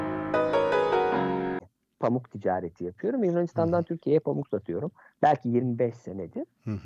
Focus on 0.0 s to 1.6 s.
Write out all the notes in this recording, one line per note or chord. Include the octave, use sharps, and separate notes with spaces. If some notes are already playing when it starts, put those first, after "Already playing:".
Already playing: G#1 F#2 D#3
B4 D#5
A#4 C#5
G#4 B4
F#4 A#4
C#2 C#3 F#3